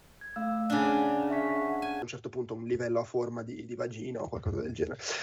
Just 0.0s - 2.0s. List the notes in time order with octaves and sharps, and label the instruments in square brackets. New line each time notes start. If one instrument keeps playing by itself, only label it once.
[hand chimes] G#6
A3 F5 E6
[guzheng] C#3 D4 [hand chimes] F#5 G#5
[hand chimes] E5 C#6 B6
F#5
[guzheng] G#5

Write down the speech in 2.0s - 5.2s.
un certo punto un livello a forma di, di vagina o qualcosa del genere.